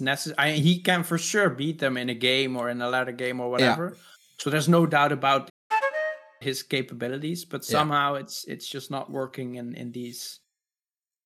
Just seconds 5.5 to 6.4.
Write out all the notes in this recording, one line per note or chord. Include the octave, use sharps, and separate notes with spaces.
A5
C#5
D#5